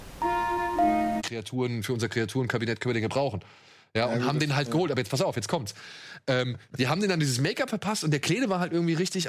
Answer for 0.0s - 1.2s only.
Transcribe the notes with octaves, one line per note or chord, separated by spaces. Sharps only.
F4 A#5
A3 D#4 F5